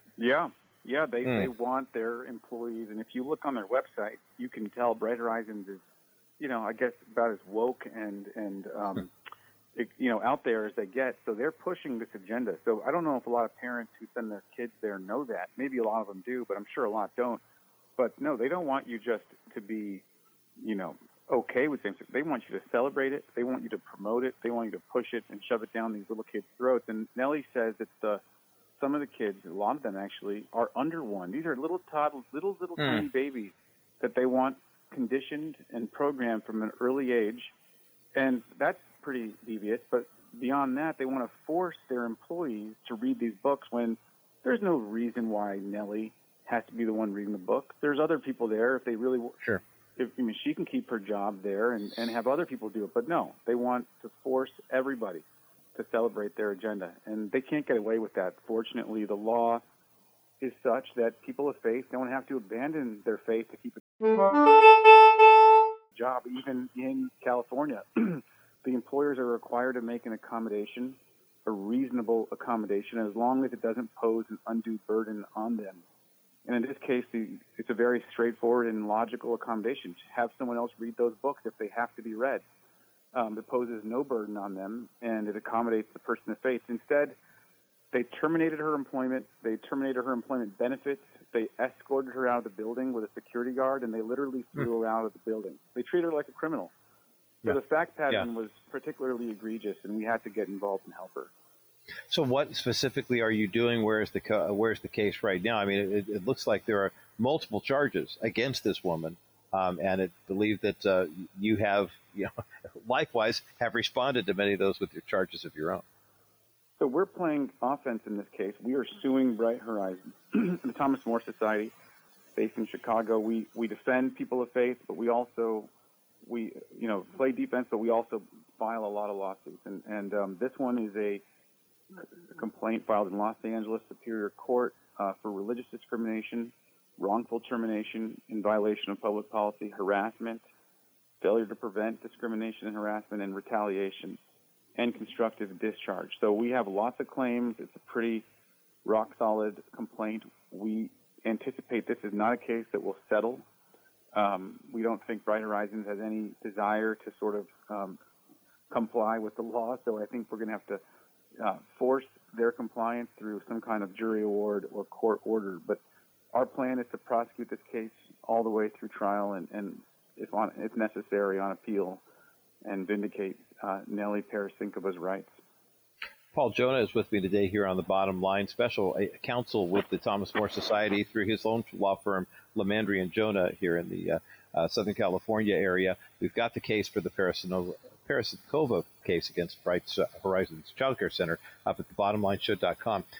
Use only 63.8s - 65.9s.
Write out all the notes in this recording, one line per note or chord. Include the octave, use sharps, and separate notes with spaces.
A3
G3
D4
A4
A4
A4
A4